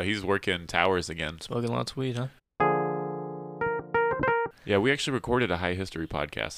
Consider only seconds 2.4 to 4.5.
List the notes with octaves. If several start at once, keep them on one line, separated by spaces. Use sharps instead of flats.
D3 F3 A#3 G#4
A#4
A#4
C5
C5
A#4